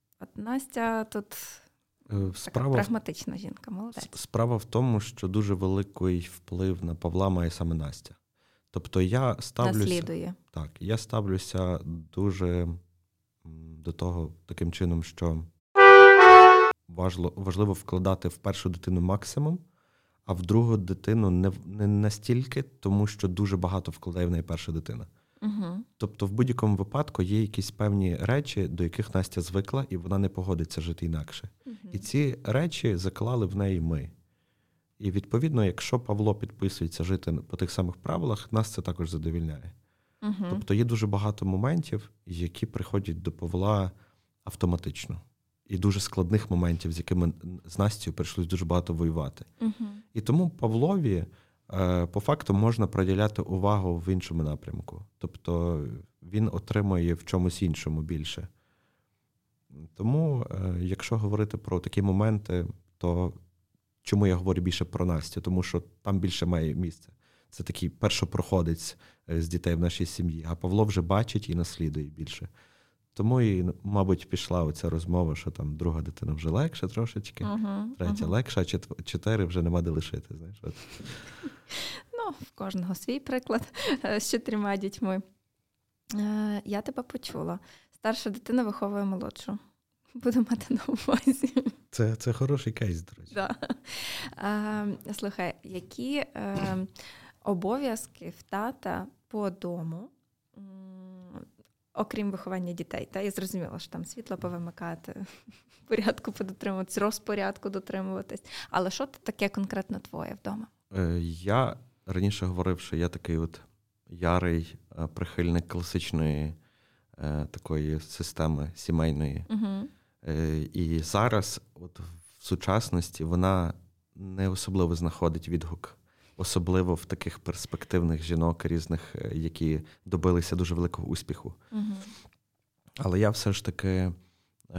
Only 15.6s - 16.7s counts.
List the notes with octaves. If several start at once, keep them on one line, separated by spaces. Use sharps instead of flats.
G4 B4
F#4 A4